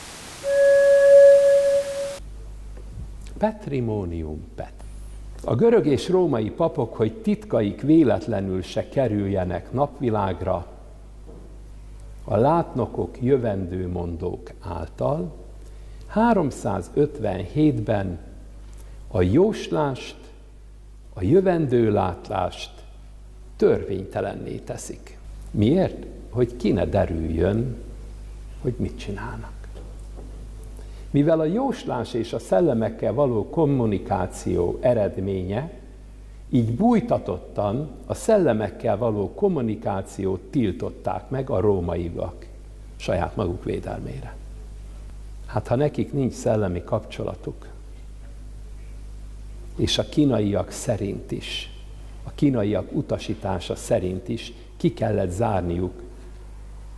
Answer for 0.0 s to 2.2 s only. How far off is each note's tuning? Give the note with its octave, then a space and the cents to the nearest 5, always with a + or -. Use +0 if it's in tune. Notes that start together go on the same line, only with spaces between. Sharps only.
C#5 +15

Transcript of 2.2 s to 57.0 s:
Petrimonium pet. A görög és római papok, hogy titkaik véletlenül se kerüljenek napvilágra, a látnokok jövendőmondók által 357-ben a jóslást, a jövendőlátlást törvénytelenné teszik. Miért? Hogy ki ne derüljön, hogy mit csinálnak. Mivel a jóslás és a szellemekkel való kommunikáció eredménye, így bújtatottan a szellemekkel való kommunikációt tiltották meg a rómaiak saját maguk védelmére. Hát ha nekik nincs szellemi kapcsolatuk, és a kínaiak szerint is, a kínaiak utasítása szerint is ki kellett zárniuk